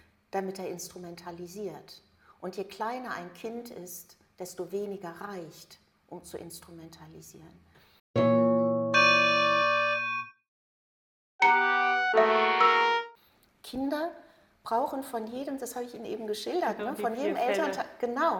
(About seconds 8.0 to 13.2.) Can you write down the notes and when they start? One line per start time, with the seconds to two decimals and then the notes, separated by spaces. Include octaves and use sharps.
8.16 A#2 E3 C#5
8.94 D5 C#6 G6 D#7
11.42 B3 G4 F#5 A#5 C#7
12.14 E2 A3 A#3 F#4 A4 E5
12.61 A#4 E6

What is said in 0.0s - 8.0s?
damit er instrumentalisiert. Und je kleiner ein Kind ist, desto weniger reicht, um zu instrumentalisieren.